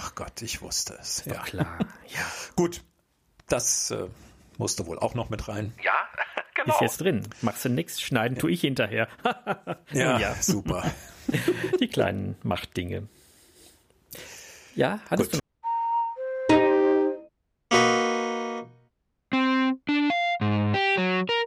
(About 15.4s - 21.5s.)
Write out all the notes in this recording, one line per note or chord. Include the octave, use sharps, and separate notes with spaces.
A#5
C5
D#4 G4
A#3 D#4 F#4 B4 D#5
C4
D4
F5
G#2
G4
F#3
A#4